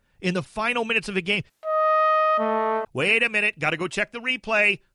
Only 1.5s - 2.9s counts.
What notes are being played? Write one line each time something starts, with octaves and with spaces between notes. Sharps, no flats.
D#5
A3